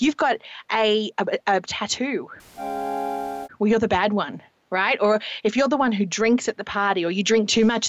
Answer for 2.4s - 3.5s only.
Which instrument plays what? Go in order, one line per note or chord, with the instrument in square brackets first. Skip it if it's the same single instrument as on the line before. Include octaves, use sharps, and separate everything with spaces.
[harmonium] G#3 C#4 F5 G5